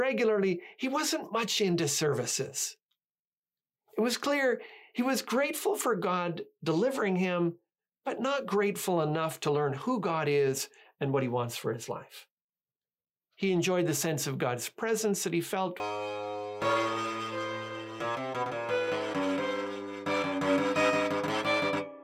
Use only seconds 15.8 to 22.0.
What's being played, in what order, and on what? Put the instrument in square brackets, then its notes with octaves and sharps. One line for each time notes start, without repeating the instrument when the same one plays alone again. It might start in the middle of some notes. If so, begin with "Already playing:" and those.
Already playing: [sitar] G#2
[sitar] A2 [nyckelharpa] C#5
[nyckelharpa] C5
[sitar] A#2
C3
B2
B2
A#2
[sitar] A2 [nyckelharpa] B4
[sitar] G#2
F#2
[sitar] G2 [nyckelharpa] C5
[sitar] G2 [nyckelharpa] D5
[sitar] F#2
F#2
G2
[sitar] G2 [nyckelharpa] D#5
[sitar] G2
G2
G2
G#2
[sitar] G#2 [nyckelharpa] D5
[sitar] G2
G2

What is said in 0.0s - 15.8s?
regularly, he wasn't much into services. It was clear he was grateful for God delivering him, but not grateful enough to learn who God is and what he wants for his life. He enjoyed the sense of God's presence that he felt